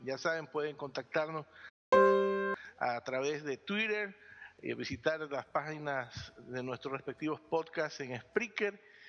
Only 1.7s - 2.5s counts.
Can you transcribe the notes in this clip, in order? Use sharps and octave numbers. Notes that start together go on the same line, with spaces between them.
G3 C5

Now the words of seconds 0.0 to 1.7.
Ya saben, pueden contactarnos